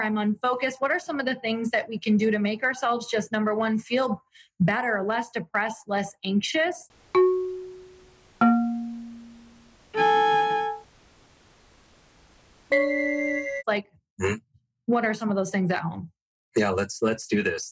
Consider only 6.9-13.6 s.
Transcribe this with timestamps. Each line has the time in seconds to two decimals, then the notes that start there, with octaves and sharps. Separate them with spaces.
7.15 F#4
8.41 A#3
9.95 A4 G#5
12.72 D4 C#5 B6 C7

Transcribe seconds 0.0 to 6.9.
I'm unfocused. What are some of the things that we can do to make ourselves just number one, feel better, less depressed, less anxious?